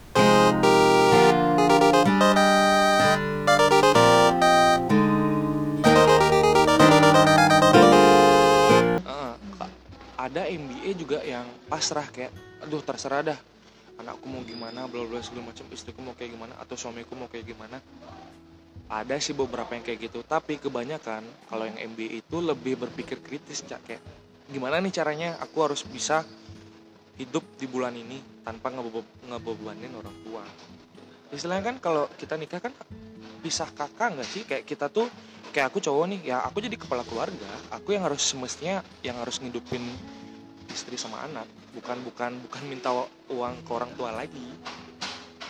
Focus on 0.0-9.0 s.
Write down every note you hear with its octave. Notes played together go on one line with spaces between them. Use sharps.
C3 F3 G#3 D#4 G#4 C5
G4 A#4
D3 F3 A#3 D4 F4
G#4
G4 A#4
G4 A#4
G#4 C5
G3 D4 G#4
C5 D#5
D#5 G5
D3 G3 D4
D5 F5
A#4 D5
G4 A#4
G#4 C5
A#2 F3 C4 G4 A#4 D5
D#5 G5
D3 G#3 D#4
D#2 D#3 A#3 D#4 D#5 G5
C5 D#5
G#4 C5
G4 A#4
G4
G#4
G4 A#4
A#4 D5
G2 D#3 G3 D4 G4 C5 D#5
A#4 D5
A#4 D5
C5 D#5
D#5 G5
F5 G#5
D#5 G5
C5 D#5
D2 D3 G3 A#3 F4 C5
D5
G#4 C5
A#2 F3 A#3 D4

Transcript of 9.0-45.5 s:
balance. eh, Hmm. ada MBA juga yang pasrah kayak aduh terserah dah anakku mau gimana bla bla segala macam istriku mau kayak gimana atau suamiku mau kayak gimana ada sih beberapa yang kayak gitu tapi kebanyakan kalau yang MBA itu lebih berpikir kritis cak kayak gimana nih caranya aku harus bisa hidup di bulan ini tanpa ngebe- ngebebanin orang tua. Istilahnya kan kalau kita nikah kan pisah kakak nggak sih? Kayak kita tuh kayak aku cowok nih ya aku jadi kepala keluarga. Aku yang harus semestinya yang harus ngidupin istri sama anak. Bukan bukan bukan minta uang ke orang tua lagi.